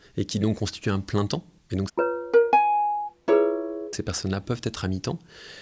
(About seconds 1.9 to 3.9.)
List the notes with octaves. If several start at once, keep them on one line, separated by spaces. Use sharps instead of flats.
F4 B4 C#5
A#4
G#5
E4 F4 G#4 B4 C#5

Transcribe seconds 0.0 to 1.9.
et qui donc constituent un plein temps. Et donc